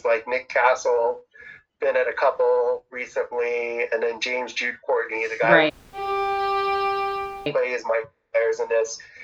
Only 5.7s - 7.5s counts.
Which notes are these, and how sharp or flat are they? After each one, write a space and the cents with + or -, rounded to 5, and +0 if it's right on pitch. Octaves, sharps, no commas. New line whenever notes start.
G4 +10